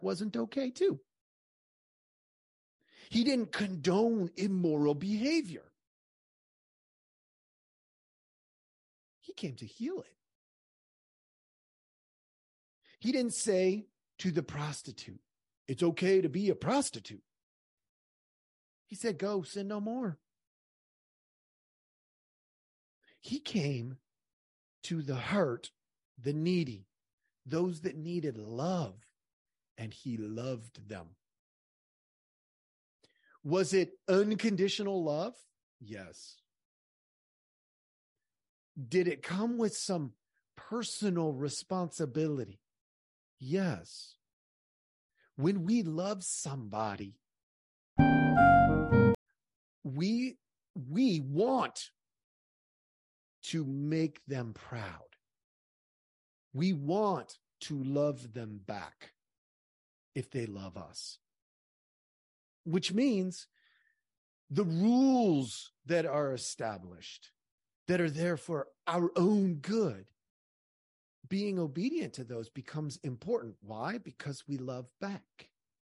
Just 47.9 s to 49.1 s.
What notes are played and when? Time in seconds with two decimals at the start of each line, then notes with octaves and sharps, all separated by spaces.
47.99 D#3 B3 C#4 G5
48.37 F#1 C3 C#4 F5
48.67 D#3
48.91 G2 B2 G#3 A#4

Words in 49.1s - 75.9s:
we, we want to make them proud. We want to love them back if they love us, which means the rules that are established that are there for our own good being obedient to those becomes important. Why? Because we love back.